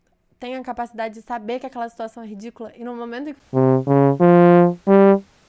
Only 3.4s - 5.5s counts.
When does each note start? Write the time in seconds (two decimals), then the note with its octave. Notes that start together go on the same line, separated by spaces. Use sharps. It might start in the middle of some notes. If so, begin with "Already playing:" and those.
3.54 C3
3.87 C#3
4.21 F3
4.88 G3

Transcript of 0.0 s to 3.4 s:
Tenha a capacidade de saber que aquela situação é ridícula e no momento em que